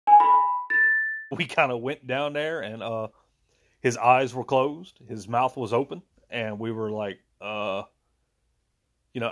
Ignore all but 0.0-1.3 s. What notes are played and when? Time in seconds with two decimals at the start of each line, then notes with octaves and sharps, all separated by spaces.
0.07 G#5
0.20 B5
0.70 A6